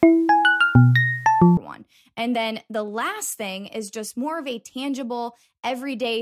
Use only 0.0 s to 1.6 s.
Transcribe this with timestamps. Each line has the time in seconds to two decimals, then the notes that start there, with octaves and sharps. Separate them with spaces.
0.03 E4
0.29 G#5
0.45 F#6
0.61 F6
0.75 B2
0.96 A#6
1.26 A5
1.42 F3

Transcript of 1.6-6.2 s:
one. And then the last thing is just more of a tangible, everyday